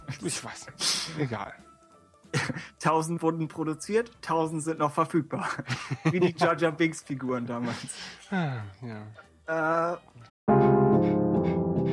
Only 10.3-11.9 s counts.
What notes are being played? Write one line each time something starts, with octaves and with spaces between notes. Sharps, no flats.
C#2 C3 G3 F4 G#4
G#2 F3
F2 E3 G3
C3 E3 G3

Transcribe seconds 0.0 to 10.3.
Ich weiß nicht. Egal. Tausend wurden produziert, tausend sind noch verfügbar. Wie die Jar Jar Binks Figuren damals. Ah, Ja. Äh,